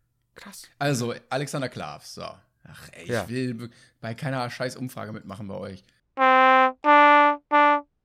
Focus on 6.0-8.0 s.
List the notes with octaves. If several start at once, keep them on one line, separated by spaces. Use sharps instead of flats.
C4
D4
D4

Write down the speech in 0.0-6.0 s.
Krass. Also, Alexander Klavs, so. Ach, ey, ich Ja. will bei keiner scheiß Umfrage mitmachen bei euch.